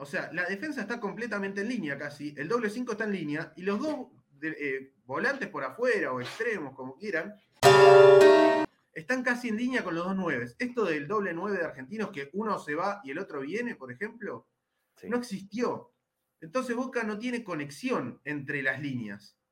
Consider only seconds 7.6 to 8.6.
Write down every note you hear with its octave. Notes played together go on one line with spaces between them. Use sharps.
C#3 G3 F5 A5
A3 D#4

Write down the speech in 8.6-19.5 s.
están casi en línea con los dos 9. Esto del doble 9 de argentinos, que uno se va y el otro viene, por ejemplo, no existió. Entonces Boca no tiene conexión entre las líneas.